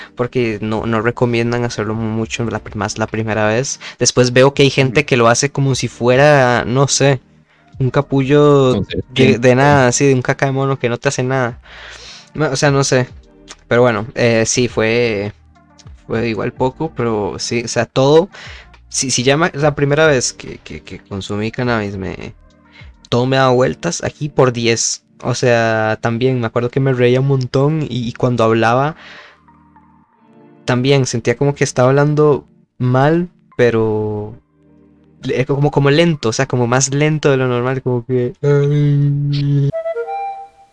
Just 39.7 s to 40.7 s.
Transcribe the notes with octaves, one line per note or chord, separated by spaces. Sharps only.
E5
E5
A#4
G5